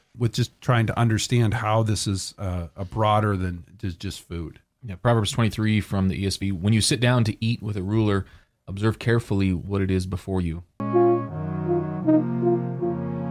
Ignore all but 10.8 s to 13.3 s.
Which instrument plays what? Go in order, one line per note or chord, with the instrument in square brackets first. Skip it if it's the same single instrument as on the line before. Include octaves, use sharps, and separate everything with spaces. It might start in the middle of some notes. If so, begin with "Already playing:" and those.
Already playing: [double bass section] A#2 G#3 C#4
[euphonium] F4
[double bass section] F#2 D#3 F#3
[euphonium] F4
[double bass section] C3 F3 A#3 [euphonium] D#4
[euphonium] F4
[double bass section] F2 C#3 F3 A#3 C#4 [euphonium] F4